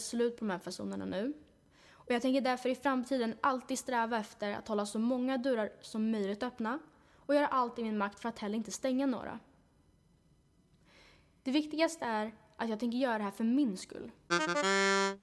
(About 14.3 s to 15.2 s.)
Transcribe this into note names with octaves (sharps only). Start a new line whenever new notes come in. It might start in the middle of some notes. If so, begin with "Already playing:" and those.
F3
D#4
F3
D4
G3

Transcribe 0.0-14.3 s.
slut på de här personerna nu. Och jag tänker därför i framtiden alltid sträva efter att hålla så många dörrar som möjligt öppna och göra allt i min makt för att heller inte stänga några. Det viktigaste är att jag tänker göra det här för min skull